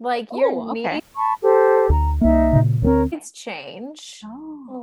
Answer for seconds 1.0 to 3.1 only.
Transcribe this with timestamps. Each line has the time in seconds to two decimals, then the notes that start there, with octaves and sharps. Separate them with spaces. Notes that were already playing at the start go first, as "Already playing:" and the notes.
1.17 A5 B5 C#6
1.43 G4 A4 C5
1.90 D2 A#5
2.21 C2 A#3 D#4 E5
2.53 A#2 C#3
2.82 D2 A3 C4 A#4 C#5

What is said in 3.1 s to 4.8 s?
needs change. Oh.